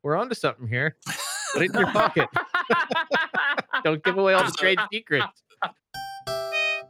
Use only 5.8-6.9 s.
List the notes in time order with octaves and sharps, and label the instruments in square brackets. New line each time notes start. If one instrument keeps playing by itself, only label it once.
[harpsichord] G5
G4 E5
[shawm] D#5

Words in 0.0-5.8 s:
We're on to something here. Put it in your pocket. Don't give away all the trade secrets.